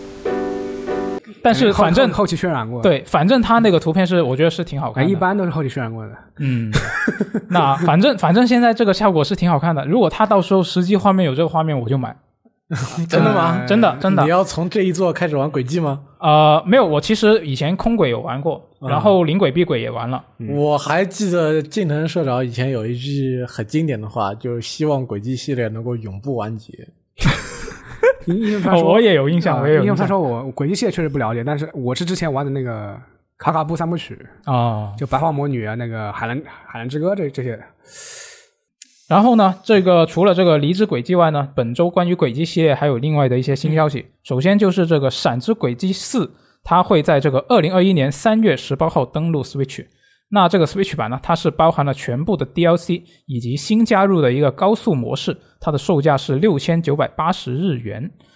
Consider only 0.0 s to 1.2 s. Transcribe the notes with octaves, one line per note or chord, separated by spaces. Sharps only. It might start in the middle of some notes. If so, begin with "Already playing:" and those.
Already playing: G3 B3 D4
G3 B3 D4 F#4
G3 B3 D4 F#4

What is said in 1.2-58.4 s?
但是反正后后期渲染过，，对，反正它那个图片是我觉得是挺好看哎，的。一般都是后期渲染过的。嗯，那反正反正现在这个效果是挺好看的。如果它到时候实际画面有这个画面，我就买。真的吗？真的真的你。要从这一座开始玩轨迹吗？呃，没有，我其实以前空轨有玩过，然后灵轨、闭轨也玩了。我还记得近藤社长以前有一句很经典的话，就是希望轨迹系列能够永不完结。英英 雄传哦，说，我也有印象，啊我也有印象。英雄传说，我轨迹系列确实不了解，但是我是之前玩的那个卡卡布三部曲，哦，就白发魔女啊，那个海蓝海蓝之歌这这些。然后呢，这个除了这个离之轨迹外呢，本周关于轨迹系列还有另外的一些新消息。首先就是这个《闪之轨迹四》，它会在这个二零二一年三月十八号登陆 Switch。那这个 Switch 版呢，它是包含了全部的 DLC 以及新加入的一个高速模式，它的售价是六千九百八十日元。